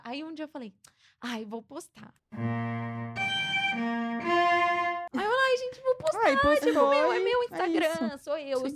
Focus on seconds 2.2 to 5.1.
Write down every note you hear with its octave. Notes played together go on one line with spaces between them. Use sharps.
A#2
G5
A#3
F4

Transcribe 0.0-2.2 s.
Aí um dia eu falei, ai, vou postar.